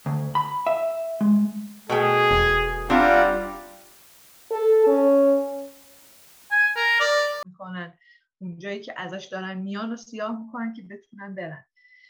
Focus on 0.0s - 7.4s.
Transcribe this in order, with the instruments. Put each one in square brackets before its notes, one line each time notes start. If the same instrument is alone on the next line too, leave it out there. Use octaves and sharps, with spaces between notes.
[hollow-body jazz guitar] D2
B5
E5
G#3
[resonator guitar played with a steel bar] B2 A3 G5 [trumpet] G#4
[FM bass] E1
[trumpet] G3 [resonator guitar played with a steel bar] C4 D4 G4 [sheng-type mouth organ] F4 F#5 A#5
[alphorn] A4
C#4
[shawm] G#5
A#4
D5